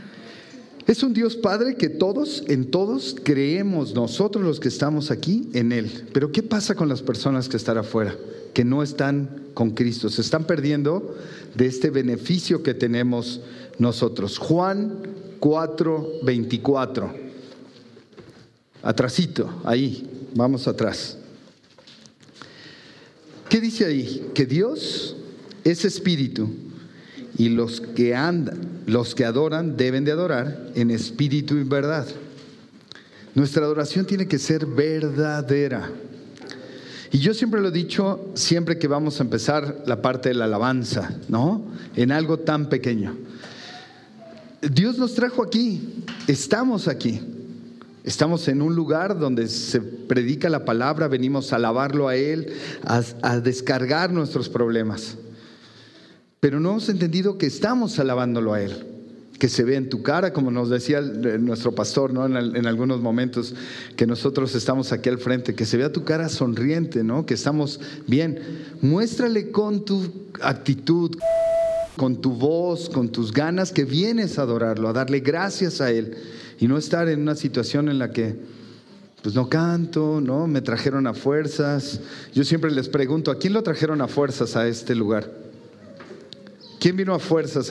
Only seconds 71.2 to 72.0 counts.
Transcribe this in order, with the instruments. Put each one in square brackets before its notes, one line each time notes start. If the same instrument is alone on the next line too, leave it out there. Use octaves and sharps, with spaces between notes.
[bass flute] E5